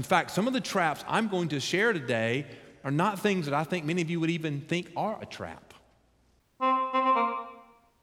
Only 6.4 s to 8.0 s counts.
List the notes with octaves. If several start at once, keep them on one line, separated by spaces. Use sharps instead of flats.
C4
C4
C4
A#3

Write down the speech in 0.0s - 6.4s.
In fact, some of the traps I'm going to share today are not things that I think many of you would even think are a trap.